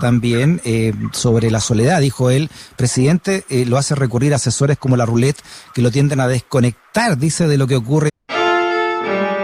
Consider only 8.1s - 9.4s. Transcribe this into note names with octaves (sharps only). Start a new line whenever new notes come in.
F4 A4
A4
G3 G#3